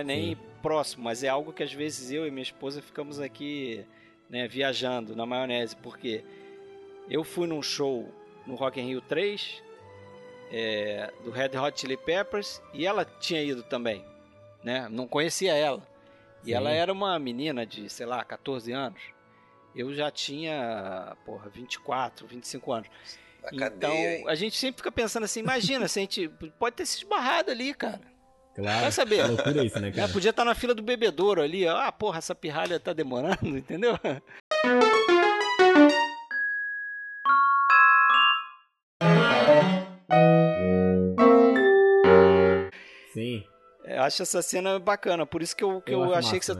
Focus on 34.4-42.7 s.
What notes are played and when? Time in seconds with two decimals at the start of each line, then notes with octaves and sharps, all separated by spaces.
34.51 D#5
34.64 B3
34.81 A4
34.93 C#6
35.08 F4
35.22 G#4
35.41 B5
35.59 F#4
35.75 D4
35.89 A#5
36.31 G#6
37.25 C#6 F6
37.70 C6 E6 G#6 D#7 E7
38.10 D6 F7
39.01 E3 F3 G#3
39.14 A3 A#3 C#4
39.30 A#2 A3 B3
39.47 D3
39.60 F#3
40.11 E3 D#5 F#5
40.55 F#2
41.18 A#3 C4 E5 C#6
41.56 G4 A6
42.04 F#2 C#4 A#4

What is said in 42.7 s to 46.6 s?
Sim. Eu acho essa cena bacana, por isso que eu, que Eu eu, achei massa, que você né?